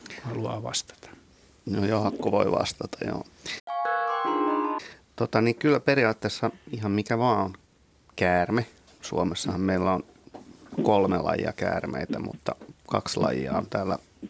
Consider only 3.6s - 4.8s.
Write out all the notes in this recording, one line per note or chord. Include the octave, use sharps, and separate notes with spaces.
F5 G#5 C#6
A#4 B4 E6 F#6 G#6
G5 C6 D6
D4 D#4 F4 G#4 A#5 C6
D#5 B5
A5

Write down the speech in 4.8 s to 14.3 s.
Tota, niin kyllä periaatteessa ihan mikä vaan on käärme. Suomessahan meillä on kolme lajia käärmeitä, mutta kaksi lajia on täällä